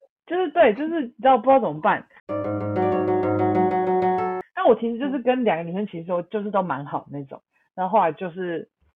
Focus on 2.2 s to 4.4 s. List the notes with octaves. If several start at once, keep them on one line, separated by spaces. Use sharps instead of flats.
G#2 D5
G#2
G#2
F#3
D5
G#2 C#5
F#3
G#2
F#3
F#3
F#3
F#3
F#3
A4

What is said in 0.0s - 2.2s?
就是对，就是你知道不知道怎么办。